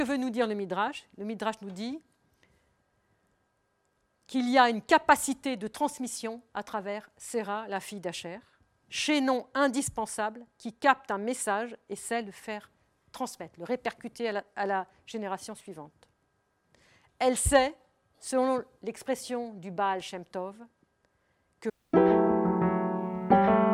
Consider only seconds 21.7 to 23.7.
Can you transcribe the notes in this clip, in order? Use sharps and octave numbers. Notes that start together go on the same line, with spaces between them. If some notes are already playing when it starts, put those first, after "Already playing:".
F#3 E4 G4 B4
A3
A3
F#3
F#3
G3 G4 C#5 G5
A3